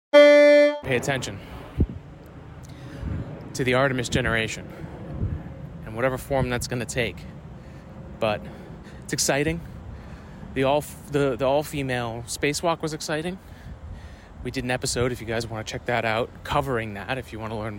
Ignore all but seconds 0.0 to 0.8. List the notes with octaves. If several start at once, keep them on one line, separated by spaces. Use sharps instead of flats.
D4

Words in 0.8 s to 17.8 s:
to pay attention to the Artemis generation and whatever form that's going to take. But it's exciting. The all the, the all female spacewalk was exciting. We did an episode if you guys want to check that out, covering that if you want to learn